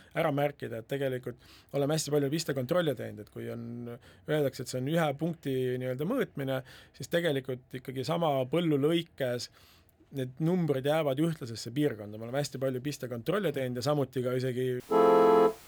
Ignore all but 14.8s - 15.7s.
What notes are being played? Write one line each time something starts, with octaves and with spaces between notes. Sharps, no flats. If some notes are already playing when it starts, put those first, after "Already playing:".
F3 A3 C4 E4 G#4 A4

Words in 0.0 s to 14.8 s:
ära märkida, et tegelikult oleme hästi palju pistekontrolle teinud, et kui on, öeldakse, et see on ühe punkti nii-öelda mõõtmine, siis tegelikult ikkagi sama põllu lõikes need numbrid jäävad ühtlasesse piirkonda, me oleme hästi palju pistekontrolle teinud ja samuti ka isegi,